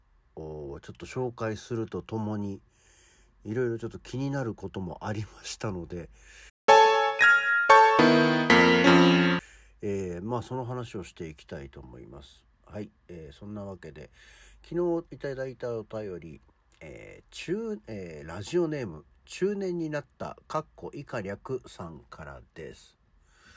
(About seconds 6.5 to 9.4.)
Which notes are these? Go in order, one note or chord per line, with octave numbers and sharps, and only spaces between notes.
A4 C#5 G#5 A5
F6 G#6 A#6 D#7
A4 C#5 A5 C#6 G6
D#3 B3 E4
F2 A#3 B6
F2 F3 C#4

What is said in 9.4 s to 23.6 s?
えー、まあその話をしていきたいと思います。はい、えー、そんなわけで、昨日いただいたお便り、えー、中、えー、ラジオネーム、中年になった、かっこ以下略さんからです。